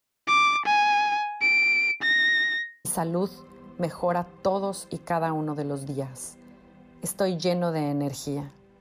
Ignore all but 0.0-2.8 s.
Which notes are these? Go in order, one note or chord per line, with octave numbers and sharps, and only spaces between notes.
D6
G#5
D7
A#6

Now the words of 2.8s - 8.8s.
salud mejora todos y cada uno de los días. Estoy lleno de energía.